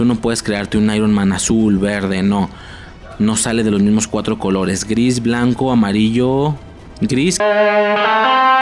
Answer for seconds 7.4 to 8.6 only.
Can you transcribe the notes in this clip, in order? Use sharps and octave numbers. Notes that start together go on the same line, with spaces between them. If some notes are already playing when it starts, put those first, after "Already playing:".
Already playing: G#3
G#3
A3
C4